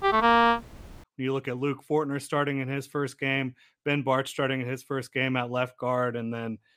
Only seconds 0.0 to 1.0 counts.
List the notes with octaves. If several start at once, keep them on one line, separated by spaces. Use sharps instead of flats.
G4
A3
A#3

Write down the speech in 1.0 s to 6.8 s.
When you look at Luke Fortner starting in his first game, Ben Bartch starting in his first game at left guard, and then